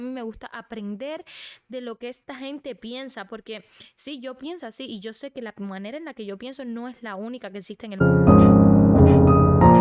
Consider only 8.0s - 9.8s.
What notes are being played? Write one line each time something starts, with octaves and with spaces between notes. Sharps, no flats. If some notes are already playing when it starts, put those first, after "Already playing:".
Already playing: F2 C#3 F3 F6
G#1 G#2 F3 C#4 D#6
F1 F2 C#3
D#6
A#2 F3 A#5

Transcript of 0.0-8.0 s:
a mí me gusta aprender de lo que esta gente piensa, porque sí, yo pienso así y yo sé que la manera en la que yo pienso no es la única que existe en el